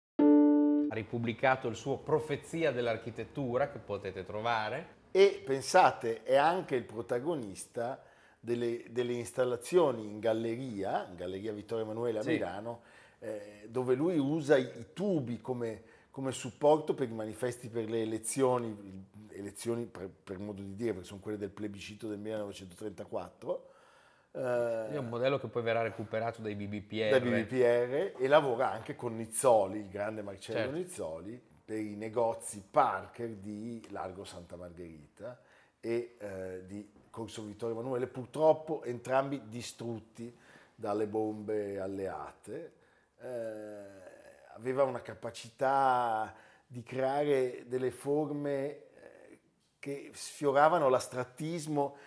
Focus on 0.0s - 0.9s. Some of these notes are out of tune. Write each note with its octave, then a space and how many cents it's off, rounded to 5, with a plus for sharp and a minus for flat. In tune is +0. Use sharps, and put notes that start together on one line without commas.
D4 +0 A4 +0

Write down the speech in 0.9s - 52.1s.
ripubblicato il suo Profezia dell'architettura che potete trovare. E pensate, è anche il protagonista delle, delle installazioni in galleria, in Galleria Vittorio Emanuele a Sì. Milano, eh, dove lui usa i, i tubi come, come supporto per i manifesti per le elezioni, elezioni per, per modo di dire, perché sono quelle del plebiscito del 1934. eh, È un modello che poi verrà recuperato dai BBPR. da BBPR e lavora anche con Nizzoli, il grande Marcello Certo. Nizzoli, per i negozi Parker di Largo Santa Margherita e eh, di Corso Vittorio Emanuele, purtroppo entrambi distrutti dalle bombe alleate. Eh, aveva una capacità di creare delle forme eh, che sfioravano l'astrattismo